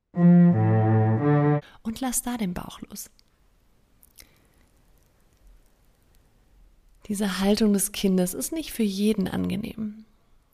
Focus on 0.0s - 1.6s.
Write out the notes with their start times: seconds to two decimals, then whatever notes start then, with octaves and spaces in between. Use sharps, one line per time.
0.17 F3
0.55 A2
1.19 D3